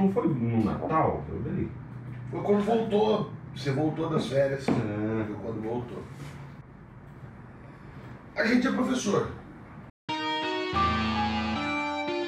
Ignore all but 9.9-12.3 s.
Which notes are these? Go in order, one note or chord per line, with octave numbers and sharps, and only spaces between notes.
D#4 A#4
F#4
E2 A2 G5 D6
G#5
D4 G5 E6
F4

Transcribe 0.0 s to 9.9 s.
não foi no Natal? Foi dele. Foi quando voltou. Você voltou das férias. É. Foi quando voltou. A gente é professor.